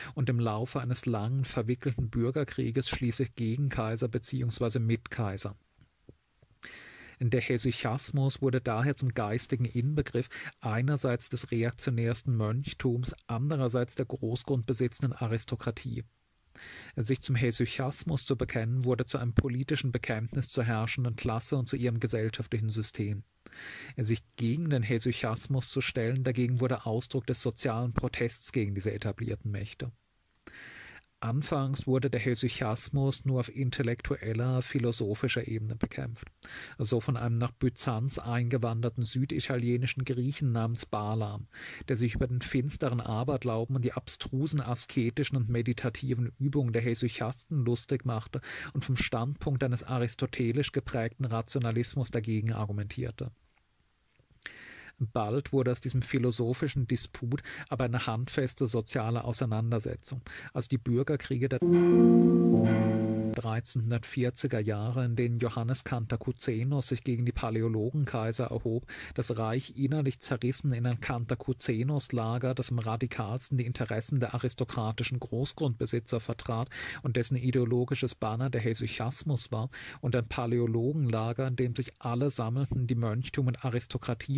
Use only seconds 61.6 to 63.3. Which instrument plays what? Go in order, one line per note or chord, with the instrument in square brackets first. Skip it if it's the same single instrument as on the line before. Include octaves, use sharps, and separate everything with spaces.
[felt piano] F3
A#3
A#3
A2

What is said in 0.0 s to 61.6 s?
und im Laufe eines langen, verwickelten Bürgerkrieges schließlich Gegenkaiser bzw. Mitkaiser. Der Hesychasmus wurde daher zum geistigen Inbegriff einerseits des reaktionärsten Mönchtums, andererseits der großgrundbesitzenden Aristokratie. Sich zum Hesychasmus zu bekennen, wurde zu einem politischen Bekenntnis zur herrschenden Klasse und zu ihrem gesellschaftlichen System. Sich gegen den Hesychasmus zu stellen, dagegen wurde Ausdruck des sozialen Protests gegen diese etablierten Mächte. Anfangs wurde der Hesychasmus nur auf intellektueller, philosophischer Ebene bekämpft, so von einem nach Byzanz eingewanderten süditalienischen Griechen namens Balam, der sich über den finsteren Aberglauben und die abstrusen asketischen und meditativen Übungen der Hesychasten lustig machte und vom Standpunkt eines aristotelisch geprägten Rationalismus dagegen argumentierte. Bald wurde aus diesem philosophischen Disput aber eine handfeste soziale Auseinandersetzung, als die Bürgerkriege der